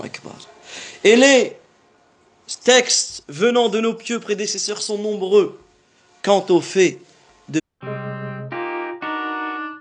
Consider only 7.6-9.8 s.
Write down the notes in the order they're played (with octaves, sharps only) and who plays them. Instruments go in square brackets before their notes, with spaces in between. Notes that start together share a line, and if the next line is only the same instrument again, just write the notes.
[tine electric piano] C3 G#3 [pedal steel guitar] G3 [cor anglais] C4
[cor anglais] A#3 [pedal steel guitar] D#4 G4 G#4 [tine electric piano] F4
[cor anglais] D4 [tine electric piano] D#4 [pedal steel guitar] F#4 A#4 B4